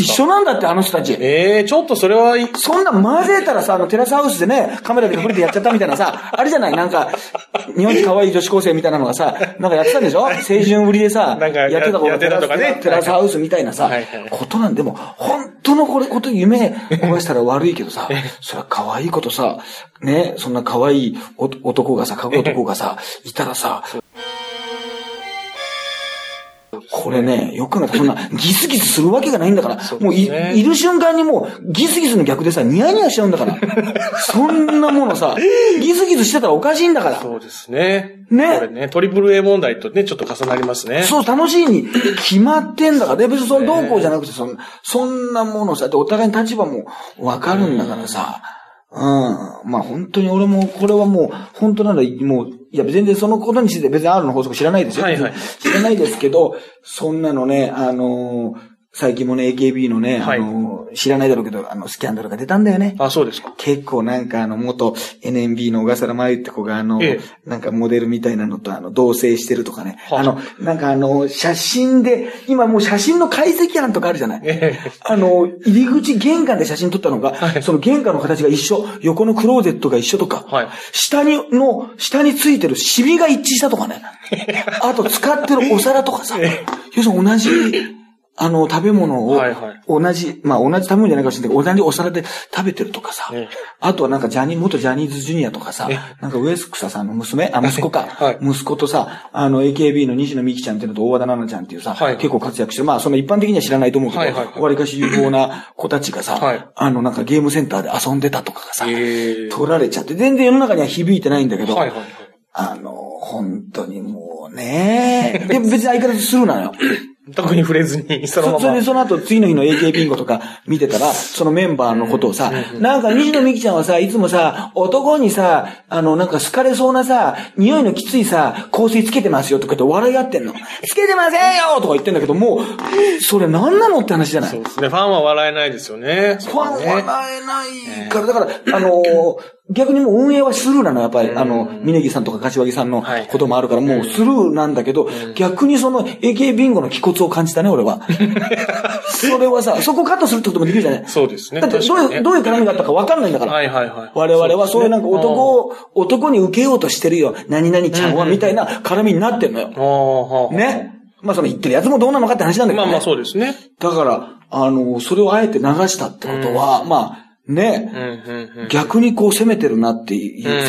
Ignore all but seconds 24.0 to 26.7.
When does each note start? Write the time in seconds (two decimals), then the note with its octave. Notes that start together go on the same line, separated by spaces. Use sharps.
24.14 A#3 B3 A#4 G6
25.19 G4 G5 C7
25.56 C#5 D#5 F5 D6 G#6 A6